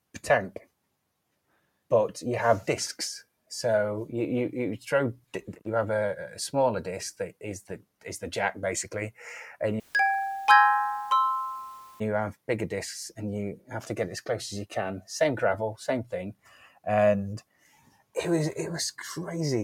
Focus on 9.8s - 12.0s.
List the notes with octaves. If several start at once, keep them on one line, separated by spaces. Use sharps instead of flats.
G5 G#6
G#5 C6 E6 G6 G#6 A#6
C6 E6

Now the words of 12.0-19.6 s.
you have bigger discs and you have to get as close as you can. Same gravel, same thing, and it was it was crazy